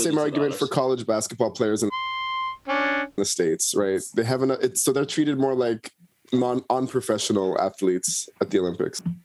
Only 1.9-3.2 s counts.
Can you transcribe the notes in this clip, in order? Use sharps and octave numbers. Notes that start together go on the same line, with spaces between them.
C6
C#4 D4